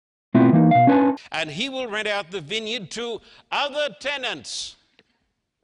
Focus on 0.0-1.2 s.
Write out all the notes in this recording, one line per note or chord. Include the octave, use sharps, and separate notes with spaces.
B2 A3 B3 C4 E4 F4
E3 A#3 D#4
B2 F5
C#4 D4 B4 C5 G#5 A5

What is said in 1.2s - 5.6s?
and he will rent out the vineyard to other tenants